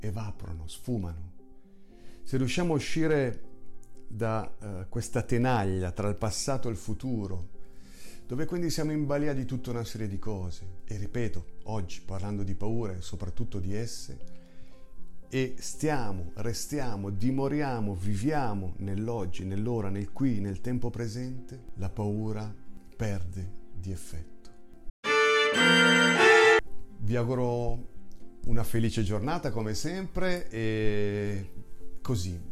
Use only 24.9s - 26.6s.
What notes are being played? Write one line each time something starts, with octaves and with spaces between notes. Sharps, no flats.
D4 A4 D5
F3 B3 D4 A#4 G6
F4 G4 A4 A#4 G#5 A5